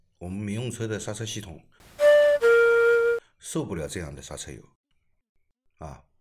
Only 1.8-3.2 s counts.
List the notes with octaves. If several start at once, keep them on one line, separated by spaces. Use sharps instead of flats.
D5
A#4